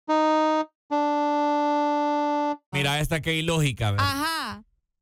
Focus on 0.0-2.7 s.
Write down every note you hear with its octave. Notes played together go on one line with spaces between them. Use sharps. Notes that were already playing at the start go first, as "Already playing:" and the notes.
D#4
D4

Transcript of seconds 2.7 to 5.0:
Mira esta que ilógica. ¿verdad? Ajá.